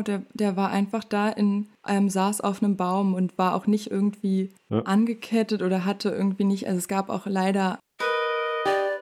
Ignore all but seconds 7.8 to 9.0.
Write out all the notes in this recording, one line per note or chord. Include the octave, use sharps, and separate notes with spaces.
A#4 B4 D#5
G4 D5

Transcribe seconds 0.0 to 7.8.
der, der war einfach da in, ähm, saß auf einem Baum und war auch nicht irgendwie ja. angekettet oder hatte irgendwie nicht, also es gab auch leider